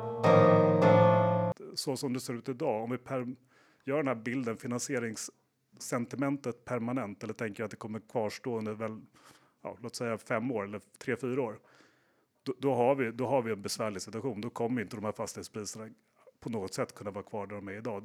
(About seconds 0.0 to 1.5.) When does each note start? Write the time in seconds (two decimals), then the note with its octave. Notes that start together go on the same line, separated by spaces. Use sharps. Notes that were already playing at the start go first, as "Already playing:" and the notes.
Already playing: A#2 A3
0.23 A2 D#3 F3 A#3 D#4
0.82 A2 F3 A3 D4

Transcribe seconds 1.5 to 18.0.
Så som det ser ut idag, om vi per, gör den här bilden finansieringssentimentet permanent eller tänker att det kommer kvarstå under väl, ja, låt säga fem år eller tre, fyra år. Då, då, har vi, då har vi en besvärlig situation. Då kommer inte de här fastighetspriserna på något sätt kunna vara kvar där de är idag.